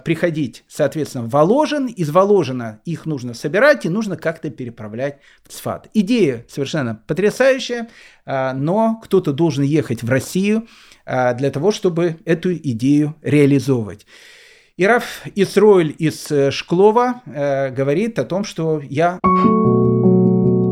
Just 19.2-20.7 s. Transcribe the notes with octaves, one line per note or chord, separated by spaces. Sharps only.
F#3 C#6
A3
B2
B2
F#3
A3
B2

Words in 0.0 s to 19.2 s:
приходить, соответственно, в Воложен. Из Воложина их нужно собирать и нужно как-то переправлять в Цфат. Идея совершенно потрясающая, э, но кто-то должен ехать в Россию э, для того, чтобы эту идею реализовывать. И Раф Исроиль из э, Шклова э, говорит о том, что я